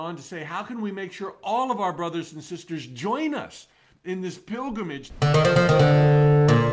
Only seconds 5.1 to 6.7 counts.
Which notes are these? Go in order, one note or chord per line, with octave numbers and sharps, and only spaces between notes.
D3
D#3
F3
F3
D#3
D3
A#2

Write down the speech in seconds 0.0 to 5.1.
on to say, How can we make sure all of our brothers and sisters join us in this pilgrimage